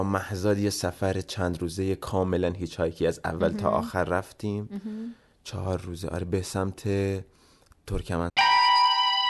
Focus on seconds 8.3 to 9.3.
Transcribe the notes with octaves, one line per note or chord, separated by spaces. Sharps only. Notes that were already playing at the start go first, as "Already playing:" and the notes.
G5 A#5 B5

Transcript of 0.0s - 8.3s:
محضاد یه سفر چند روزه کاملا هیچ هایکی از اول تا آخر رفتیم. چهار روزه. آره به سمت ترکمن